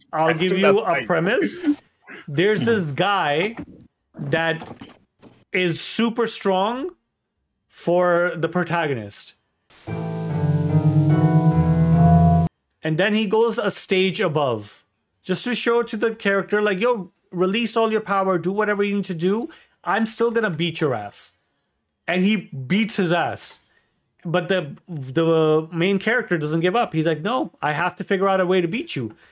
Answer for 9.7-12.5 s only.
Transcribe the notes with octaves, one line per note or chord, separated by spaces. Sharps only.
A2 E3 G4
G2 D3
G#2 D#3
A2 E3 F#4
E2 B2
F2 C#3 E3